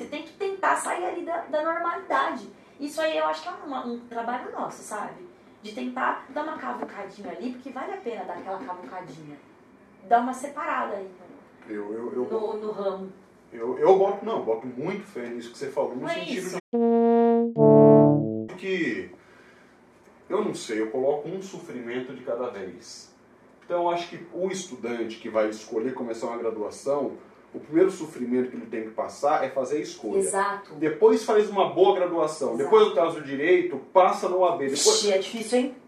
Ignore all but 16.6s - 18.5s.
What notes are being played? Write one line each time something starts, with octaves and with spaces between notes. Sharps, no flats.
A#3
A2 D3 A3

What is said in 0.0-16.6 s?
Você tem que tentar sair ali da, da normalidade. Isso aí eu acho que é uma, um trabalho nosso, sabe? De tentar dar uma cavucadinha ali, porque vale a pena dar aquela cavucadinha. Dar uma separada aí eu, eu, eu, no, no ramo. Eu, eu boto, não, boto muito fé nisso que você falou, no é sentido é